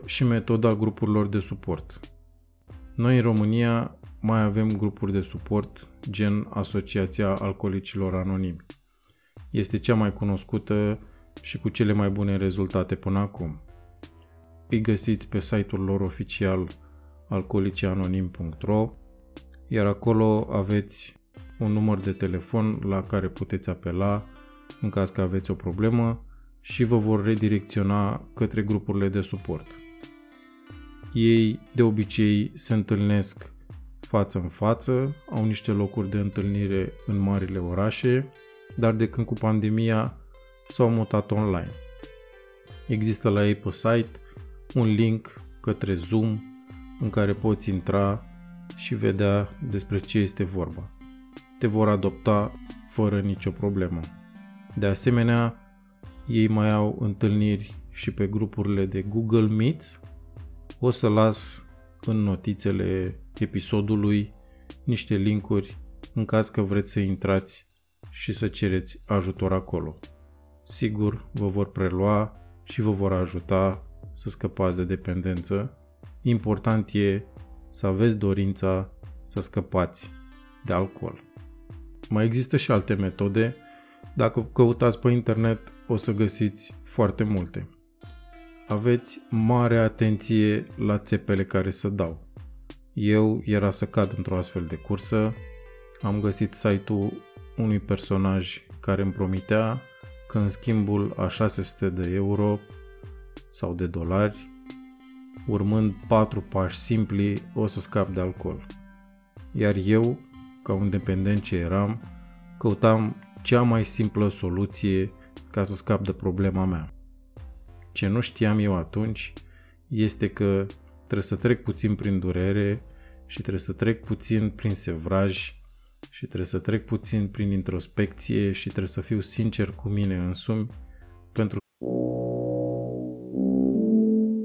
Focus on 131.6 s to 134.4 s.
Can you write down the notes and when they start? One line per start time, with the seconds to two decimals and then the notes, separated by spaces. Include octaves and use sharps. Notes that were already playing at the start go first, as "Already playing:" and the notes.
131.82 B1
133.32 C2
133.74 A3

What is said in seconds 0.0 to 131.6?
și metoda grupurilor de suport. Noi în România mai avem grupuri de suport gen Asociația Alcoolicilor Anonimi. Este cea mai cunoscută și cu cele mai bune rezultate până acum. Îi găsiți pe site-ul lor oficial alcoolicianonim.ro iar acolo aveți un număr de telefon la care puteți apela în caz că aveți o problemă și vă vor redirecționa către grupurile de suport. Ei de obicei se întâlnesc față în față, au niște locuri de întâlnire în marile orașe, dar de când cu pandemia s-au mutat online. Există la ei pe site un link către Zoom în care poți intra și vedea despre ce este vorba. Te vor adopta fără nicio problemă. De asemenea, ei mai au întâlniri și pe grupurile de Google Meets. O să las în notițele episodului niște linkuri în caz că vreți să intrați și să cereți ajutor acolo. Sigur, vă vor prelua și vă vor ajuta să scăpați de dependență. Important e să aveți dorința să scăpați de alcool. Mai există și alte metode. Dacă căutați pe internet, o să găsiți foarte multe. aveți mare atenție la țepele care să dau. Eu era să cad într-o astfel de cursă, am găsit site-ul unui personaj care îmi promitea că în schimbul a 600 de euro sau de dolari, urmând patru pași simpli, o să scap de alcool. Iar eu, ca un dependent ce eram, căutam cea mai simplă soluție ca să scap de problema mea. Ce nu știam eu atunci este că trebuie să trec puțin prin durere și trebuie să trec puțin prin sevraj și trebuie să trec puțin prin introspecție și trebuie să fiu sincer cu mine însumi pentru